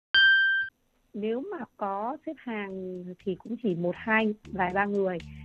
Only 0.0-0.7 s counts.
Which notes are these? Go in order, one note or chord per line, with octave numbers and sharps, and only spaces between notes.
G6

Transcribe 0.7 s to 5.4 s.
nếu mà có xếp hàng thì cũng chỉ một, hai, vài, ba người.